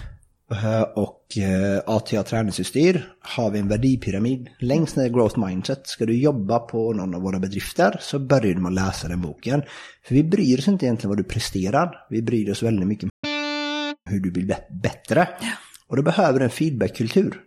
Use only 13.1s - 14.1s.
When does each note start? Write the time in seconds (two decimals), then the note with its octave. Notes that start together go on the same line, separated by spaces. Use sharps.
13.24 D4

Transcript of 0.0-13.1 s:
eh, och eh, ATA träningsutstyr har vi en värdepyramid. Längst ner i growth mindset, ska du jobba på någon av våra bedrifter så börjar du med att läsa den boken. För vi bryr oss inte egentligen vad du presterar, vi bryr oss väldigt mycket om